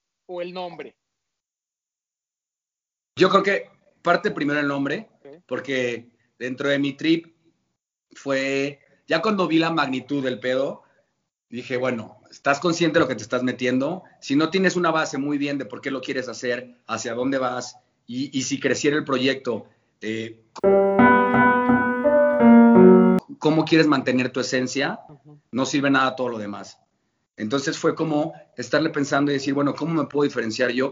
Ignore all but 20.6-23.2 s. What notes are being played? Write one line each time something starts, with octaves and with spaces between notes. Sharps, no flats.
G3
B3
B3
B3
D4
A#3
F#3